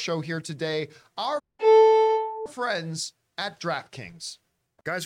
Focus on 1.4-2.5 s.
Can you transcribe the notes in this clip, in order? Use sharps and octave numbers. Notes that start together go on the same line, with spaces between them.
A4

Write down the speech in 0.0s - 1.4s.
show here today, our